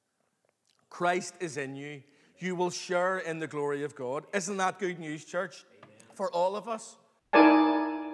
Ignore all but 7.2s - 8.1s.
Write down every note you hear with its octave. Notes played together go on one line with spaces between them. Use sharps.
D#4 E4 A#4 D5 G#5 A5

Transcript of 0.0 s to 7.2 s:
Christ is in you. You will share in the glory of God. Isn't that good news, church? Amen. For all of us.